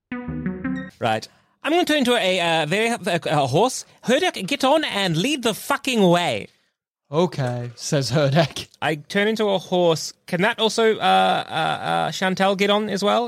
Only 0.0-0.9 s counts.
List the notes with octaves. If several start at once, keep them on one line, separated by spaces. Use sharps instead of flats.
B3
D#2
F#3
C4
A#6